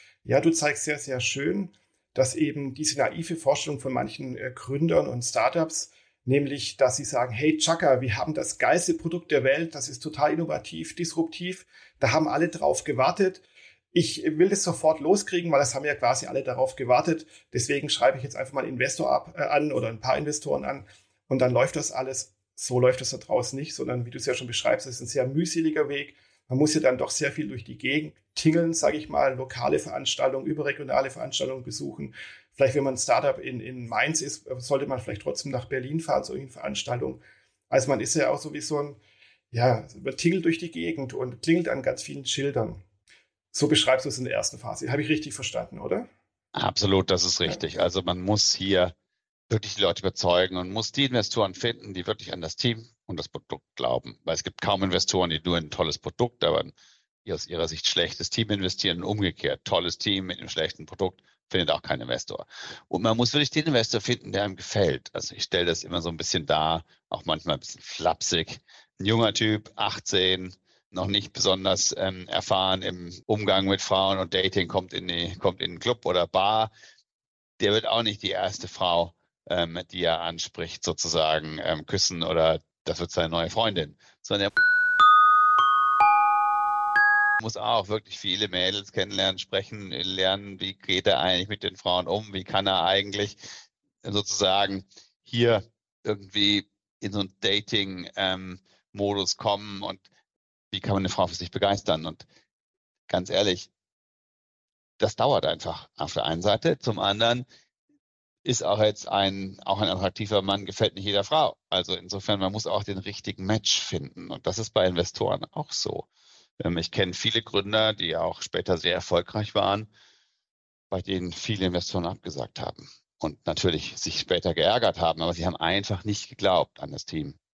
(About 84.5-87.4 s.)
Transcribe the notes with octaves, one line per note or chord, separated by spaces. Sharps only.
F#6
D#6
C#6
G#5
G#6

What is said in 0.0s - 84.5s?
Ja, du zeigst sehr, sehr schön, dass eben diese naive Vorstellung von manchen äh, Gründern und Startups, nämlich, dass sie sagen, hey Chaka, wir haben das geilste Produkt der Welt, das ist total innovativ, disruptiv, da haben alle drauf gewartet. Ich will das sofort loskriegen, weil das haben ja quasi alle darauf gewartet. Deswegen schreibe ich jetzt einfach mal Investor ab, äh, an oder ein paar Investoren an und dann läuft das alles. So läuft das da draußen nicht, sondern wie du es ja schon beschreibst, es ist ein sehr mühseliger Weg. Man muss ja dann doch sehr viel durch die Gegend tingeln, sage ich mal, lokale Veranstaltungen, überregionale Veranstaltungen besuchen. Vielleicht, wenn man ein Startup in, in Mainz ist, sollte man vielleicht trotzdem nach Berlin fahren, solchen Veranstaltungen. Also man ist ja auch so wie so ein, ja, man tingelt durch die Gegend und klingelt an ganz vielen Schildern. So beschreibst du es in der ersten Phase. Habe ich richtig verstanden, oder? Absolut, das ist richtig. Also man muss hier wirklich die Leute überzeugen und muss die Investoren finden, die wirklich an das Team und das Produkt glauben. Weil es gibt kaum Investoren, die nur in ein tolles Produkt, aber aus ihrer Sicht schlechtes Team investieren. Umgekehrt, tolles Team mit einem schlechten Produkt findet auch kein Investor. Und man muss wirklich den Investor finden, der einem gefällt. Also ich stelle das immer so ein bisschen dar, auch manchmal ein bisschen flapsig. Ein junger Typ, 18, noch nicht besonders ähm, erfahren im Umgang mit Frauen und Dating, kommt in, die, kommt in einen Club oder Bar. Der wird auch nicht die erste Frau ähm, die er anspricht, sozusagen ähm, küssen oder das wird seine neue Freundin, sondern er